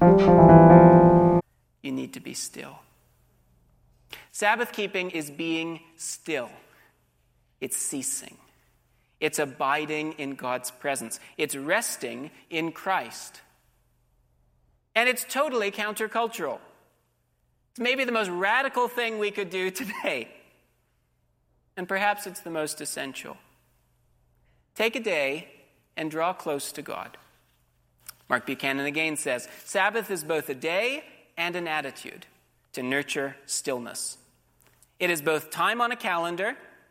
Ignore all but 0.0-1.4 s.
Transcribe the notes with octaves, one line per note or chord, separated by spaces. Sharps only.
F3
G3
F3
E3
E3
F3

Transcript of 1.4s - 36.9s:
you need to be still. Sabbath keeping is being still, it's ceasing, it's abiding in God's presence, it's resting in Christ. And it's totally countercultural. It's maybe the most radical thing we could do today. And perhaps it's the most essential. Take a day and draw close to God. Mark Buchanan again says Sabbath is both a day and an attitude to nurture stillness. It is both time on a calendar